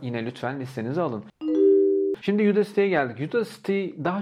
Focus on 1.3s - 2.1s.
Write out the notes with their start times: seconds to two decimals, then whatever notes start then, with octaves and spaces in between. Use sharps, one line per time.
1.41 D#4
1.48 B4
1.55 G4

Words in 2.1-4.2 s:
Şimdi Udacity'ye geldik. Udacity daha